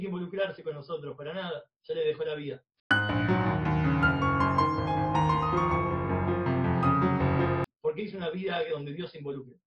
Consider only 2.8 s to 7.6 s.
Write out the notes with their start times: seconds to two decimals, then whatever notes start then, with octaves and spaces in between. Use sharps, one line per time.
2.91 G#2 F#6
3.09 A#1
3.28 F#3
3.46 D#2
3.65 D#2
3.84 C#3
4.03 F#1 F6
4.22 F#1 C#6
4.40 F#2 C6
4.58 D#3 C6
4.77 G#1
4.87 G#5
4.97 G#1
5.14 D#2 A#5
5.29 D#2 C6
5.42 D#6
5.53 F3 C#6
5.71 F#1 C#6
5.90 F#1
6.09 F#2
6.27 F3
6.46 C3
6.64 F2
6.83 C#3 D#6
7.02 F#3
7.20 F#1
7.39 F3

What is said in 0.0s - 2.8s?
que involucrarse con nosotros para nada, ya le dejó la vida.